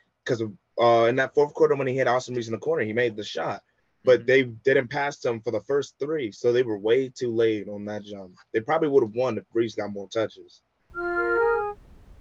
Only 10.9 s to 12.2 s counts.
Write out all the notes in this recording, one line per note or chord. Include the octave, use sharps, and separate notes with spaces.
F4 F6
A#4
G#4